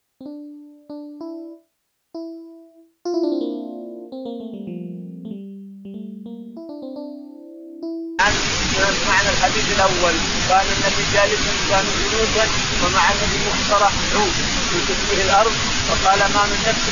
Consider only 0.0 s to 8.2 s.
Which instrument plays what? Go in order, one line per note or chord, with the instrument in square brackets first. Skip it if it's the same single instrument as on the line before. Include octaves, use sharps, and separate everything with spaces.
[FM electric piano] C4
D4
D4
E4
E4
F4
E4
D4
C4
A#3
C4
A#3
A3
G3
F3
A3
G3
G3
A3
A#3
E4
D4
C4
D4
E4